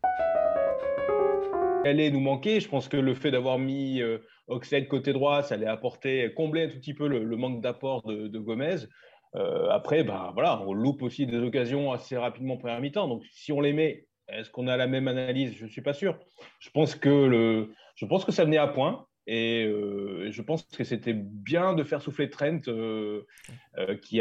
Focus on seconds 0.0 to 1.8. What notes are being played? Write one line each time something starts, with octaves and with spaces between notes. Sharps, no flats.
F#5
E5
D#5
D#5
C#5
C5
C#5
C#5
G#4
G4
F4
F#4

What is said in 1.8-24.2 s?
allait nous manquer. Je pense que le fait d'avoir mis euh, Oxlade côté droit, ça allait apporter, combler un tout petit peu le, manque d'apport de, Gomez. Euh, après, ben, voilà, on loupe aussi des occasions assez rapidement première mi-temps. Donc, si on les met, est-ce qu'on a la même analyse? Je ne suis pas sûr. Je pense que, le, je pense que ça venait à point. Et euh, je pense que c'était bien de faire souffler Trent, qui